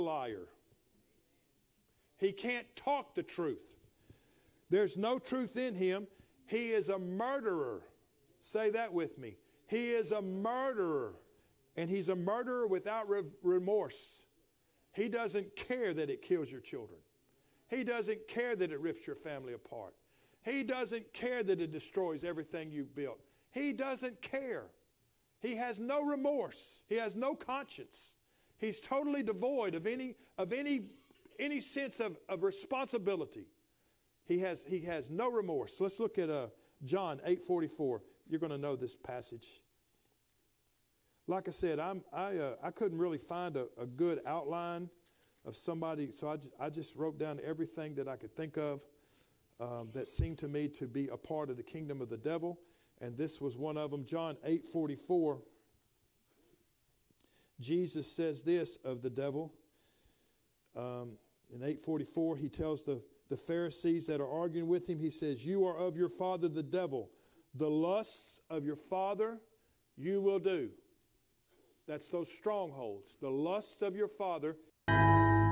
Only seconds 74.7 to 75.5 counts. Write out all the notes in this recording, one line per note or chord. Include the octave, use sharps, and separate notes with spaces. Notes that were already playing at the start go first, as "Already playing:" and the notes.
G#1 E4 G#5 B5 G6 A#6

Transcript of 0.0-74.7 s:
liar. He can't talk the truth. There's no truth in him. He is a murderer. Say that with me. He is a murderer. And he's a murderer without remorse. He doesn't care that it kills your children. He doesn't care that it rips your family apart. He doesn't care that it destroys everything you've built. He doesn't care. He has no remorse. He has no conscience. He's totally devoid of any, of any, any sense of, of responsibility. He has, he has no remorse. Let's look at uh, John 8.44. You're going to know this passage. Like I said, I'm, I, uh, I couldn't really find a, a good outline of somebody, so I, I just wrote down everything that I could think of um, that seemed to me to be a part of the kingdom of the devil, and this was one of them. John 8.44 Jesus says this of the devil. Um, in 844, he tells the, the Pharisees that are arguing with him, he says, You are of your father the devil. The lusts of your father you will do. That's those strongholds. The lusts of your father